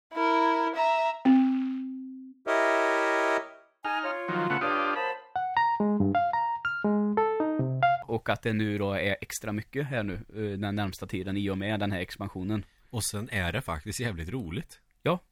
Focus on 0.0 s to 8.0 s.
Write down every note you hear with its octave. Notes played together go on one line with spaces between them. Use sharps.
E4 A#4
E5 A#5
C4
E4 G4 A#4 C#5 D#5 E5
D#4 G#5 F6
F4 C#5
D#3 F3 F#3
C#3 A3 B3 F#5
G2 D4 F4 G4 C#5 D#6
F#3 A#3 C5 A5 B5
F#5
A#5
G#3
G2
F5
A#5
F6
G#3
A4
D#4
C3
F5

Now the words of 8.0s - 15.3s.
Och att det nu då är extra mycket här nu eh, den närmsta tiden i och med den här expansionen. Och sen är det faktiskt jävligt roligt.